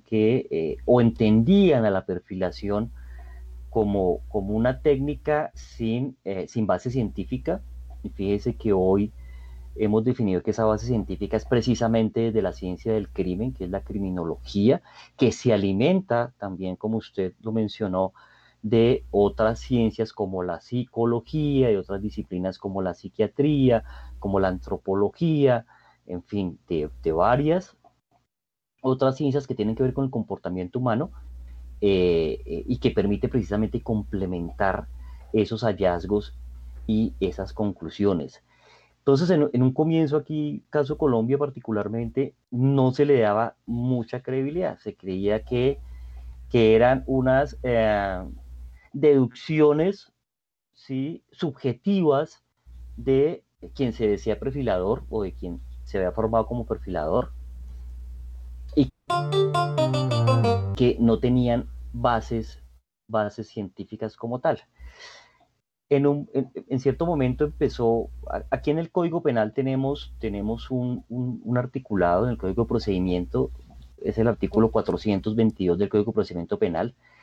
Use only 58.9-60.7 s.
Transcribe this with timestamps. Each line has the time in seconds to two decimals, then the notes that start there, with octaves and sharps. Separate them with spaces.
59.10 D3 F4
59.32 G4
59.55 F4
59.78 C3 D#4
59.94 D4
60.11 A#2 D4
60.27 C4
60.44 G2 A#3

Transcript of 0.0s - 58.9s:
que eh, o entendían a la perfilación como, como una técnica sin, eh, sin base científica. Y fíjese que hoy hemos definido que esa base científica es precisamente de la ciencia del crimen, que es la criminología, que se alimenta también, como usted lo mencionó, de otras ciencias como la psicología y otras disciplinas como la psiquiatría, como la antropología, en fin, de, varias otras ciencias que tienen que ver con el comportamiento humano eh, eh, y que permite precisamente complementar esos hallazgos y esas conclusiones. Entonces, en, un comienzo aquí, caso Colombia particularmente, no se le daba mucha credibilidad. Se creía que, que eran unas eh, deducciones ¿sí? subjetivas de quien se decía perfilador o de quien se había formado como perfilador y